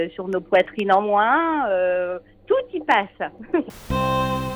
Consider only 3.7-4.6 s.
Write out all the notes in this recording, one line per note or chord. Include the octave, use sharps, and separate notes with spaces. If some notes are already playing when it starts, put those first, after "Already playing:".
C2 C4 C5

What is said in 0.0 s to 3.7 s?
sur nos poitrines en moins tout y passe.